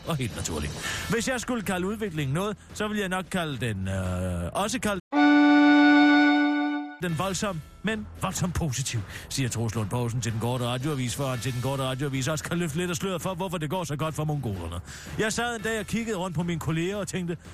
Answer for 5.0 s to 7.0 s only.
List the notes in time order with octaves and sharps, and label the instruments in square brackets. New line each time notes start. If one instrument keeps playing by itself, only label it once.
[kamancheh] D4 F#5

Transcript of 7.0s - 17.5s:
den voldsom, men voldsomt positiv, siger Troels Lund Poulsen til den korte radioavis, for han til den korte radioavis også kan løfte lidt af sløret for, hvorfor det går så godt for mongolerne. Jeg sad en dag og kiggede rundt på mine kolleger og tænkte,